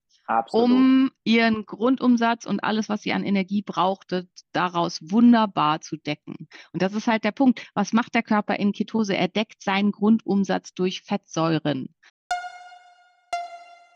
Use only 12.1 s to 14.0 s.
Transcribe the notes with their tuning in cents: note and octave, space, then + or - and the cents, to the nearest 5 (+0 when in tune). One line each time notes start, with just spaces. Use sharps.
F5 +40
F5 -10